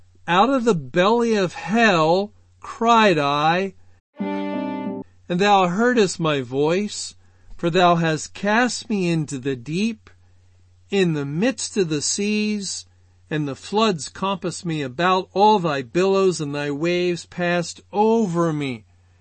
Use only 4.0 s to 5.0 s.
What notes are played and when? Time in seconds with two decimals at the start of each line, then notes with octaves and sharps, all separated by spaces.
4.20 G3 D4
4.53 C4 D#4
4.86 G3